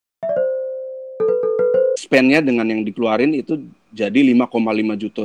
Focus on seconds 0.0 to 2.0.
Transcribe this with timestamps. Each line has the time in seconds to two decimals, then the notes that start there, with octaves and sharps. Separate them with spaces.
0.23 E5
0.29 D5
0.37 C5
1.20 A4
1.28 B4
1.43 A4
1.59 B4
1.74 C5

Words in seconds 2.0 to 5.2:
spendnya dengan yang dikeluarin itu jadi 5,5 juta